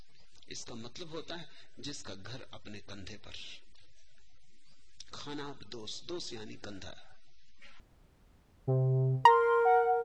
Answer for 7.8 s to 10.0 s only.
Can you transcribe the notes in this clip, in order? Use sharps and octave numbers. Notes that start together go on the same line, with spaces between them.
C3
A#4 A#5 C6
F#5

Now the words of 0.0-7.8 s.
इसका मतलब होता है जिसका घर अपने कंधे पर। खाना दोष दोष यानी कंधा।